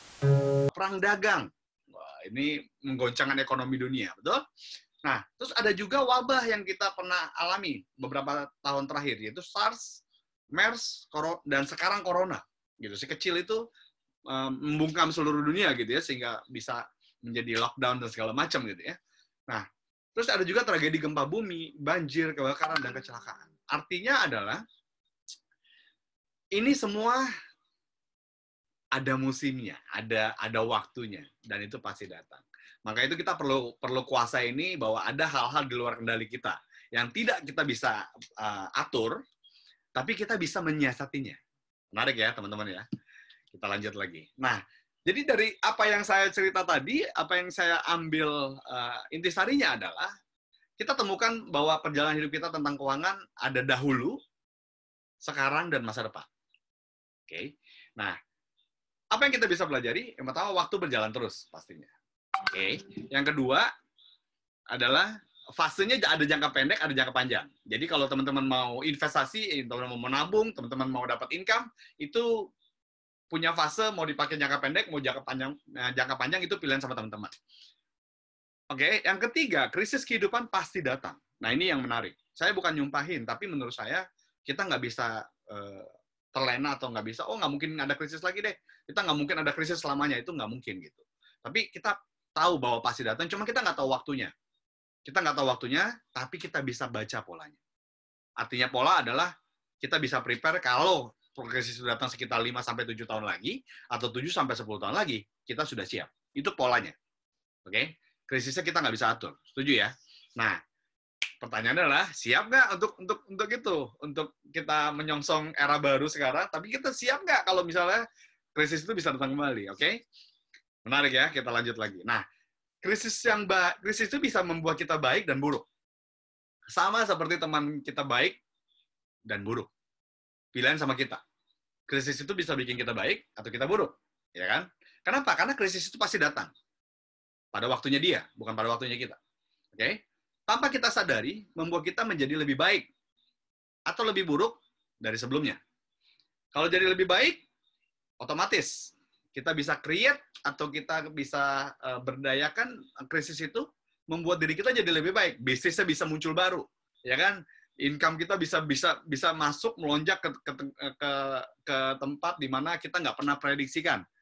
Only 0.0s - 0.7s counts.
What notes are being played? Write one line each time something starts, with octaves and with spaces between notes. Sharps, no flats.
C#3